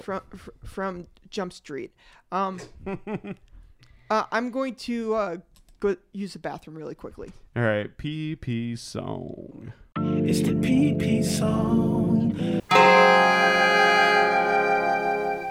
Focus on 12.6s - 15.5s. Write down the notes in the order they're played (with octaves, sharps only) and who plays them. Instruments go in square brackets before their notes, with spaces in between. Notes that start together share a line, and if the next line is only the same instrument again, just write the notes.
[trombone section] C#3 F3 G#3 [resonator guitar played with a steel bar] F#3 C5 [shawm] G#4 [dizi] G5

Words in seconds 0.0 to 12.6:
from fr- from Jump Street. Um, uh, I'm going to uh, go use the bathroom really quickly. All right, PP song. It's the PP song.